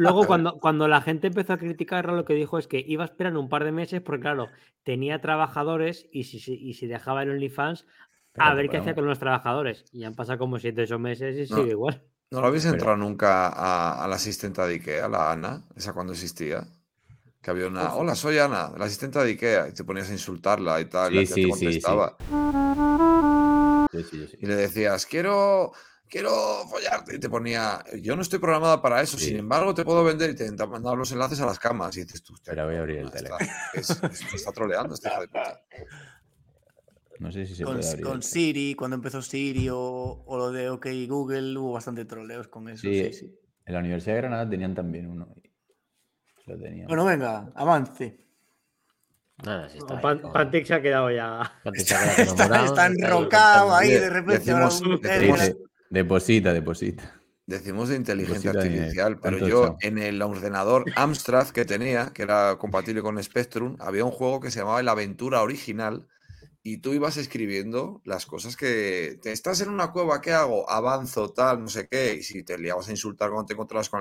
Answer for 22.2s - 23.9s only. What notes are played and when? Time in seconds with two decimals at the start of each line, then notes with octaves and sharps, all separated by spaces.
22.29 D4
22.52 C#4
22.75 D4
22.98 E4
23.21 D4